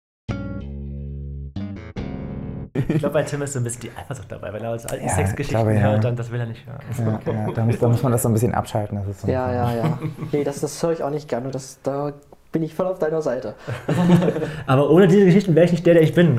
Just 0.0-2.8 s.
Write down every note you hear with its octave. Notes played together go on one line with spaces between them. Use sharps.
A#1 G2 F3 C#4
C#2
G2 G#3
E2 A2
D1 C2 F2 A2